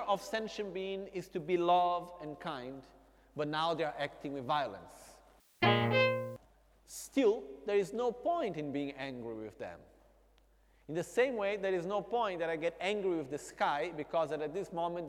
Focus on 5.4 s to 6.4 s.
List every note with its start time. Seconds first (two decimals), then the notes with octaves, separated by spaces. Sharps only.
5.63 A#2 F4
5.67 G#3
5.92 C5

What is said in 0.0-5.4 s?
of sentient being is to be love and kind, but now they are acting with violence.